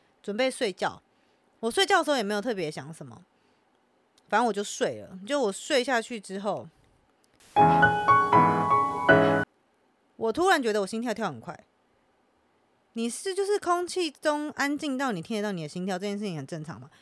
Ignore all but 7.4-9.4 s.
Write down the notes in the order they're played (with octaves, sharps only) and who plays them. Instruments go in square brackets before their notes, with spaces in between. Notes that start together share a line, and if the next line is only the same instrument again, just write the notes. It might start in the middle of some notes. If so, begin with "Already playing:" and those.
[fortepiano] E2 C#3 G#3 E4 [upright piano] G#5
[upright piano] F#6
C#6
[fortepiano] G#2 E3 B3 [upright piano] B5
[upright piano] C#6
[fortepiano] G#2 E3 C#4 G#4 E5 [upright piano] F#6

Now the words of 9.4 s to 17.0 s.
我突然觉得我心跳跳很快。你是就是空气中安静到你听得到你的心跳这件事情很正常嘛？